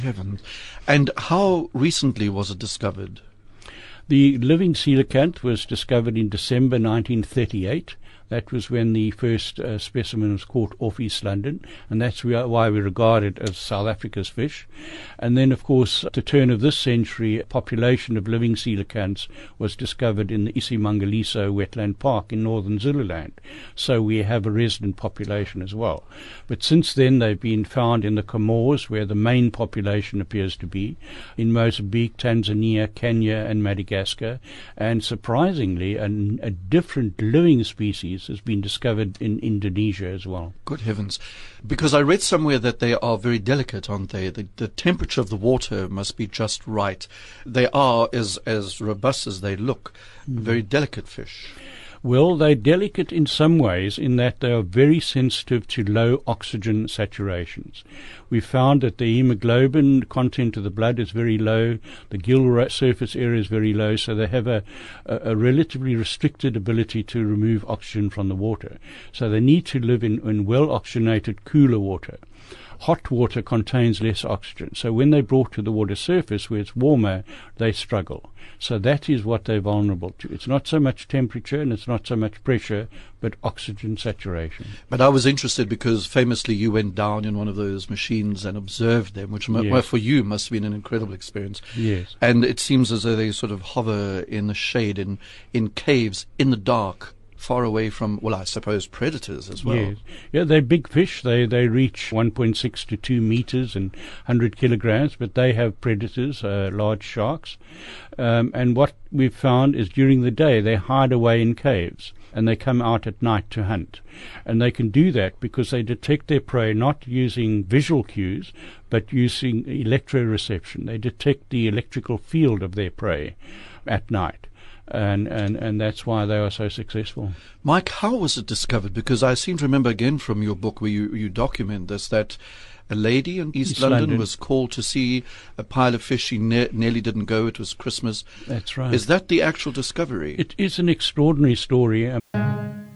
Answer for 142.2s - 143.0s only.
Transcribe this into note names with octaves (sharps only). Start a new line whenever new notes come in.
A2 G#3
C#3